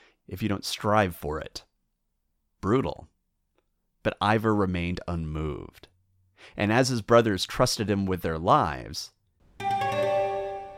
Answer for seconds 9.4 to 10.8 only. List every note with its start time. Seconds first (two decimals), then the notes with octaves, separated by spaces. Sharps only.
9.60 G4
9.71 G4
9.81 C#5
9.92 D4
10.02 G4